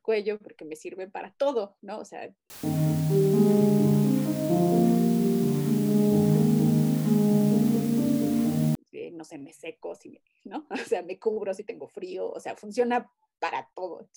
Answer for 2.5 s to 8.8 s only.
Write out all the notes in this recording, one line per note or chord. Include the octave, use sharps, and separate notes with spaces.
D#3
D#3
G3
G#3
D3
D3
C4
D#4
F3
A#3
G3
G3
D3
G#3
G#3
D#3
A#3
D#3
C4
G#3
D3
A#3
A#3
D4
A#3
D#3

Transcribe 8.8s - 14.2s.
eh, no sé, me seco, si ¿no? O sea, me cubro si tengo frío, o sea, funciona para todo.